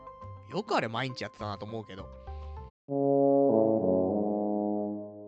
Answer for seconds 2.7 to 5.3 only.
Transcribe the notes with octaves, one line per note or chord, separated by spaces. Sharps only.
C#3
A2
F#2
G#2